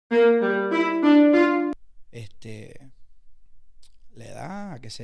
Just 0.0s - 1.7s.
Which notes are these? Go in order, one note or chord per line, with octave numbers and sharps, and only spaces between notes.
A#3
G3
E4
D4
F4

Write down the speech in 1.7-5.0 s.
este, le da, a qué se